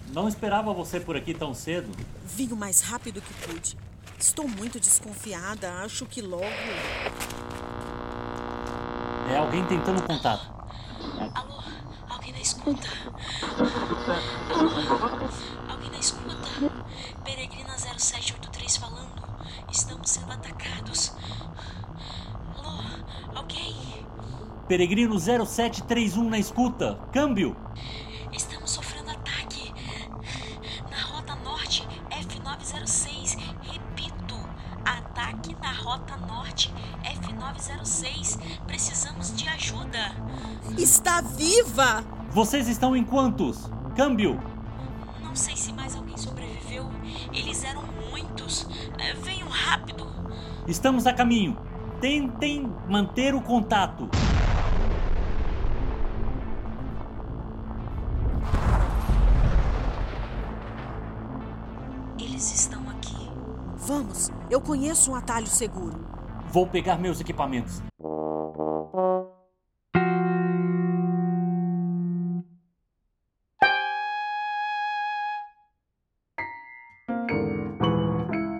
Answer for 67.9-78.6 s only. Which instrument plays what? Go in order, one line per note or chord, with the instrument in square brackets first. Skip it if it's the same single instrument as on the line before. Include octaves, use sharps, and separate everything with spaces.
[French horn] D#2
D#2
F#3
[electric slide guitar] F3 F#4
[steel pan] G5 [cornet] G#5
[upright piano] A#5 B6 C7
A#3 C4
G#1 E2 D3 A#4 C#7
D#1 G#2 E3 B4 C#6 F#7
C#2 E4 C#7